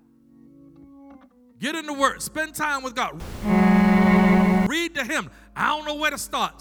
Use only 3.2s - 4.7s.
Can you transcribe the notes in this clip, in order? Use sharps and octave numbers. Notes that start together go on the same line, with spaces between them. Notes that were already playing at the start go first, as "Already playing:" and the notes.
F#3 G#3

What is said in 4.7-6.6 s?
Read to Him. I don't know where to start.